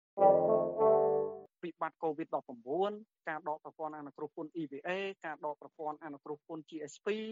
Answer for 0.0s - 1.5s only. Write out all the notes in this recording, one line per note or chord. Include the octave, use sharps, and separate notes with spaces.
F2 D#3 G3
A3
G2 D3 A3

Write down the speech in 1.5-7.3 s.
វិបត្តិ COVID-19 ការដកប្រព័ន្ធអនុគ្រោះពន្ធ EVA ការដកប្រព័ន្ធអនុគ្រោះពន្ធ GSP